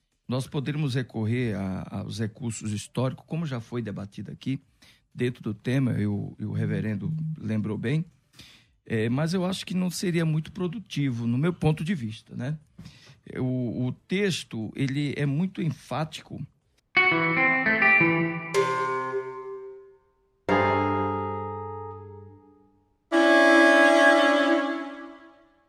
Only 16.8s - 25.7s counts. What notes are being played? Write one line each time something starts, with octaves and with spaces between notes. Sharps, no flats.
F#4
E3
C4
A3
G4
E3
C3
G2 G#4 A4 C5 F5 A#5
C#4 D4 E4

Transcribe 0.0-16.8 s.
Nós poderemos recorrer a, aos recursos históricos, como já foi debatido aqui, dentro do tema, e o, o reverendo lembrou bem, é, mas eu acho que não seria muito produtivo, no meu ponto de vista, né? O, o texto, ele é muito enfático.